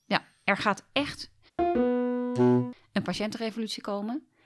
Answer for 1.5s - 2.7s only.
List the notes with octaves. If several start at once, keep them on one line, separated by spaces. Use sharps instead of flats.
F4
B3
B2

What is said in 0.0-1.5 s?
Ja, er gaat echt